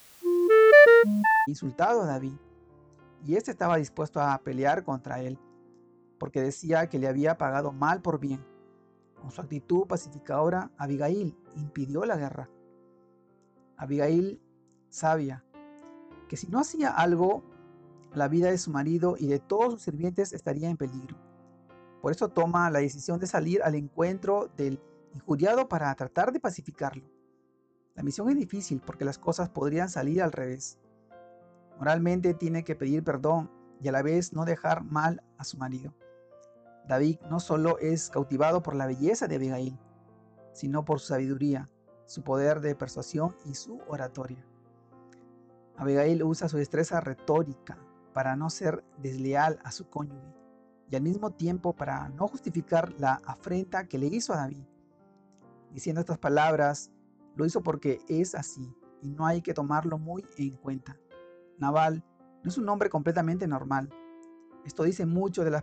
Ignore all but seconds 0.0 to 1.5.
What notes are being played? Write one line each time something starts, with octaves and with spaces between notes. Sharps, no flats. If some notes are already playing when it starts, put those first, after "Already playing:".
F4
A4
D5
A#4
G#3
A5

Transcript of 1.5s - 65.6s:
insultado a David. Y éste estaba dispuesto a pelear contra él, porque decía que le había pagado mal por bien. Con su actitud pacificadora, Abigail impidió la guerra. Abigail sabia que si no hacía algo, la vida de su marido y de todos sus sirvientes estaría en peligro. Por eso toma la decisión de salir al encuentro del injuriado para tratar de pacificarlo. La misión es difícil porque las cosas podrían salir al revés. Moralmente tiene que pedir perdón y a la vez no dejar mal a su marido. David no solo es cautivado por la belleza de Abigail, sino por su sabiduría, su poder de persuasión y su oratoria. Abigail usa su destreza retórica para no ser desleal a su cónyuge y al mismo tiempo para no justificar la afrenta que le hizo a David. Diciendo estas palabras, lo hizo porque es así y no hay que tomarlo muy en cuenta. Naval no es un hombre completamente normal, esto dice mucho de las